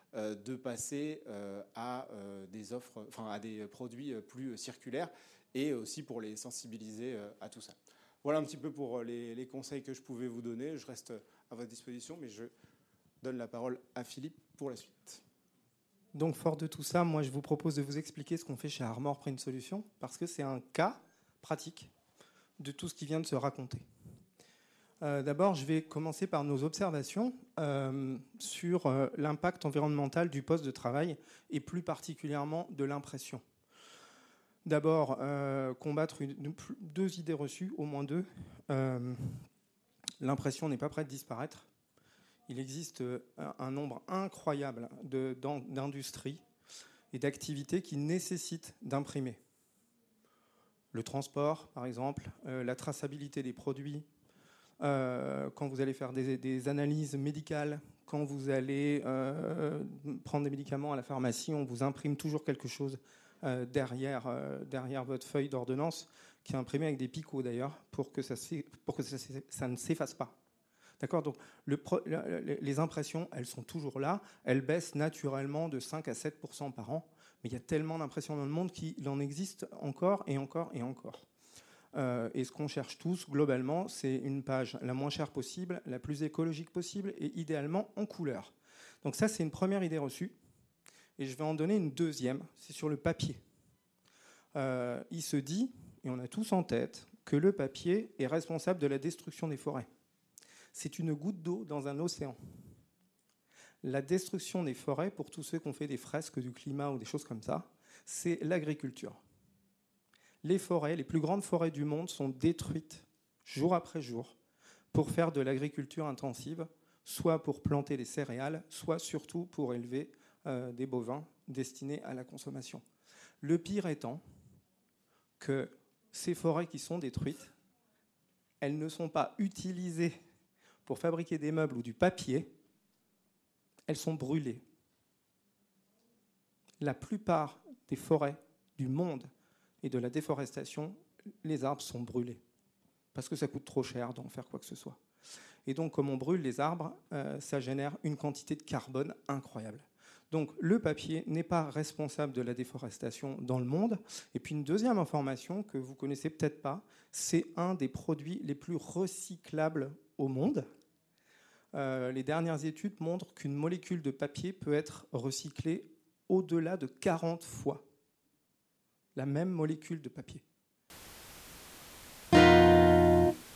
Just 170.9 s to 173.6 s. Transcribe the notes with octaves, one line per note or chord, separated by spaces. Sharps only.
F2 B2 D#4 F4 A#4 B4